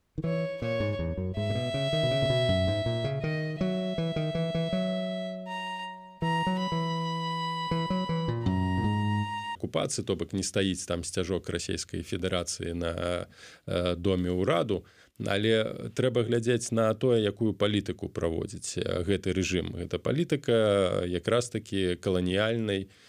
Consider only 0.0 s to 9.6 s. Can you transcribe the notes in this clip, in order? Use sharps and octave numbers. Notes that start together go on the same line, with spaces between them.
D#3
E3 C#5
A#2 C#5
G#2
E2
F#2
G#2 E5
A#2
B2
C#3
D#3
B2
C#3
A#2
B2
F#2
G#2
A#2
C#3
D#3 D#5
F#3 E5
E3
D#3
E3
E3
F#3
A#5
E3 A#5
F#3
B5
E3
E3
F#3
E3
A#2
F#2 A#5
A#2
G#2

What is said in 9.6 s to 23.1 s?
акупацыі то бок не стаіць там сцяжок расійскай федэрацыі на э, доме ўраду але трэба глядзець на тое якую палітыку праводзіць гэты рэжым. Гэта палітыка якраз такі каланіяльнай